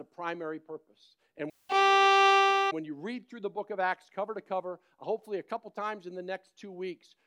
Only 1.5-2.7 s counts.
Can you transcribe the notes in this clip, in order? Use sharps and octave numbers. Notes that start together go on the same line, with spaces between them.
G4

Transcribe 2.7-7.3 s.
when you read through the book of Acts cover to cover, hopefully a couple times in the next two weeks,